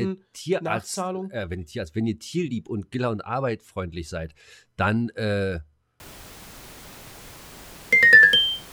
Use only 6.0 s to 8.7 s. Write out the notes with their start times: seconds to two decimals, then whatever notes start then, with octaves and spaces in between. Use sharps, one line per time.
7.93 C7
8.03 A#6
8.13 A6
8.23 G#6
8.33 G7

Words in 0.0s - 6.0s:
ihr Tierarzt, Nachzahlung. äh, wenn ihr Tierarzt, wenn ihr tierlieb und Giller und arbeitfreundlich seid, dann äh,